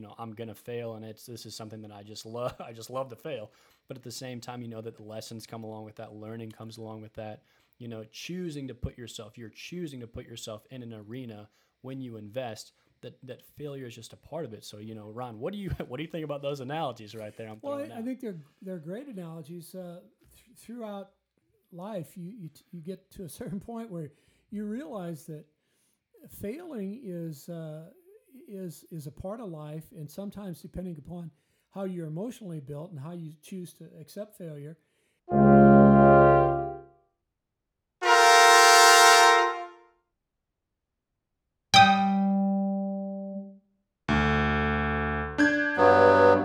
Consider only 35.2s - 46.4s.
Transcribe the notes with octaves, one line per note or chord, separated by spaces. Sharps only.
C#2 F4 G4
F4 G4 A4 A#4
G3 G5 D#6
D2
D4 G6 G#6
G2 F#3 B3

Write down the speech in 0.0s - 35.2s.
know, I'm going to fail," and it's this is something that I just love. I just love to fail. But at the same time, you know that the lessons come along with that, learning comes along with that. You know, choosing to put yourself, you're choosing to put yourself in an arena when you invest that that failure is just a part of it. So you know, Ron, what do you what do you think about those analogies right there? I'm well, I, I, think they're they're great analogies. Uh, th- throughout life, you, you you get to a certain point where you realize that failing is uh, is is a part of life, and sometimes depending upon how you're emotionally built and how you choose to accept failure,